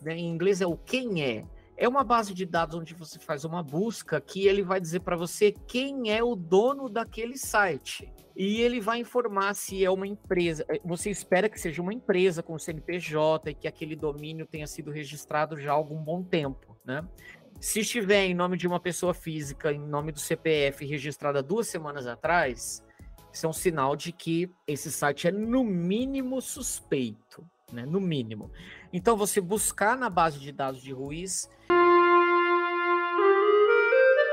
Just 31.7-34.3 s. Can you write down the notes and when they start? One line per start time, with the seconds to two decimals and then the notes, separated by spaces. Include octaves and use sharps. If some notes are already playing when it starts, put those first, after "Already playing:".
Already playing: F4
33.18 G#4
33.22 G4
33.42 G#4
33.67 A#4
33.92 C5
34.16 D5